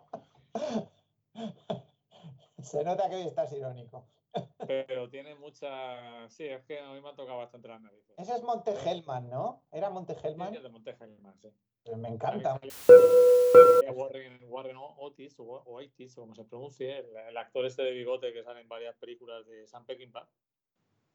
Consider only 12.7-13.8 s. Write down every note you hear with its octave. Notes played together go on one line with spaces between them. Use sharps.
B4
B4